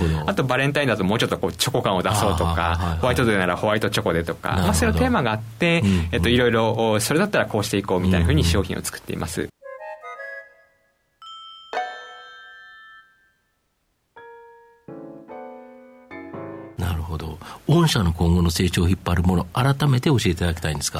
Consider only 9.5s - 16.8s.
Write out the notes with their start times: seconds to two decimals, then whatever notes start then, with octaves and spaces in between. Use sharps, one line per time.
9.62 C5 C#5
9.79 D#5 G#5 A5
10.01 B4 F5 D#6
10.16 C#5 E5 G#6
11.22 E6 G7
11.73 B4 D#5 F#5 G6 A6
14.16 A#4 G#6
14.88 D3 E3 A3 C4 C#4
15.28 B3 A4 C5 D5 F#5
16.11 F#2 E4 A6 C7 C#7
16.33 G#1 G#2 C3 E4 C#5